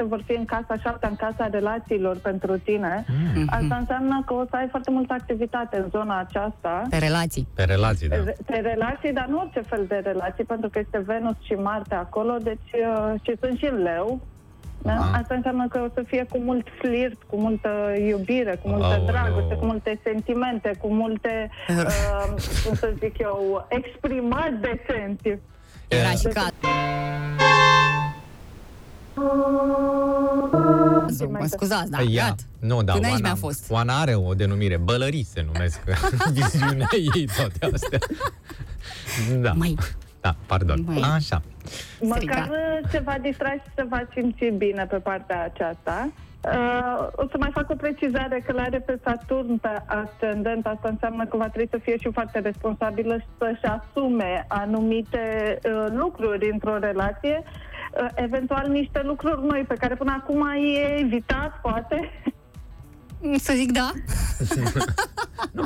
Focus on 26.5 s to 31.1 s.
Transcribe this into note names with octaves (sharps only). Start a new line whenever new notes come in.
D3 C5 F5
G#4 C5 A5 A#5 C#6
C#4
D#3 E4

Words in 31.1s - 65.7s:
mă sentimente. scuzați, da, Păi ia. gata. Nu, da, Până aici Oana, mi-a fost. Oana are o denumire, bălării se numesc viziunea ei toate astea. Da. Mai. Da, pardon. Mai. Așa. Măcar Strigat. uh, se va distra și se va simți bine pe partea aceasta. Uh, o să mai fac o precizare că l-are pe Saturn pe ascendent, asta înseamnă că va trebui să fie și foarte responsabilă și să-și asume anumite uh, lucruri într-o relație, uh, eventual niște lucruri noi pe care până acum ai evitat, poate. Să zic da? Nu